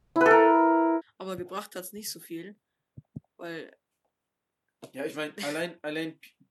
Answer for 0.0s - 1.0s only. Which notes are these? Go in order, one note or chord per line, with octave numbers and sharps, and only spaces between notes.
E4
B4
A4
A#4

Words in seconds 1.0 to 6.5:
Aber gebracht hat es nicht so viel. Weil. Ja, ich meine, allein, allein